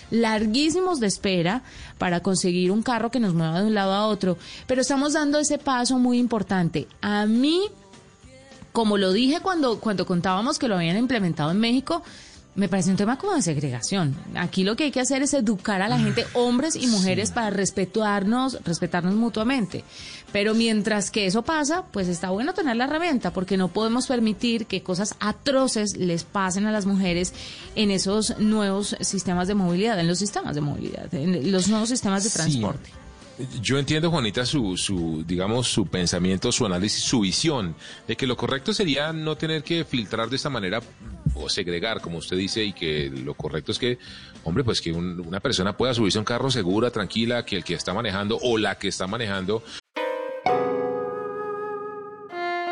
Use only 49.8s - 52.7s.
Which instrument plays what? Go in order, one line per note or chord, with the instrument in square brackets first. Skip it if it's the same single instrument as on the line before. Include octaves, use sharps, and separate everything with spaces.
[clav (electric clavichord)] D4 D#4 B4 [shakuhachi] C5
[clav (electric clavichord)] G#1 F#2 C3 [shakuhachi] G#4 [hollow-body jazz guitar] B4 F#5
[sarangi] F4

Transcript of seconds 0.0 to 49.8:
larguísimos de espera para conseguir un carro que nos mueva de un lado a otro. Pero estamos dando ese paso muy importante. A mí como lo dije cuando, cuando contábamos que lo habían implementado en México, me parece un tema como de segregación. Aquí lo que hay que hacer es educar a la gente, hombres y mujeres, para respetarnos, respetarnos mutuamente. Pero mientras que eso pasa, pues está bueno tener la herramienta, porque no podemos permitir que cosas atroces les pasen a las mujeres en esos nuevos sistemas de movilidad, en los sistemas de movilidad, en los nuevos sistemas de Sí. Yo entiendo, Juanita, su, su, digamos, su pensamiento, su análisis, su visión, de que lo correcto sería no tener que filtrar de esta manera o segregar, como usted dice, y que lo correcto es que, hombre, pues que un- una persona pueda subirse a un carro segura, tranquila, que el que está manejando o la que está manejando,